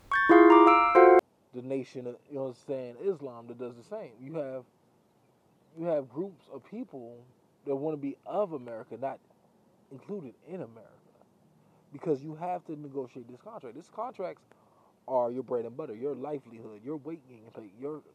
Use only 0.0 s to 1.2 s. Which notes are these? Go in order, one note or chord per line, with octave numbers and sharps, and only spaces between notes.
C#6 G6 A6
E4 F4 G#4 F5 C6
A#5 D6
F5 E6 D7
F4 F#4 A4 C5 F5 F#5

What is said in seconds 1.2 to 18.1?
the nation, of, you know, what I'm saying Islam that does the same. You have you have groups of people that want to be of America, not included in America, because you have to negotiate this contract. These contracts are your bread and butter, your livelihood, your waiting place, your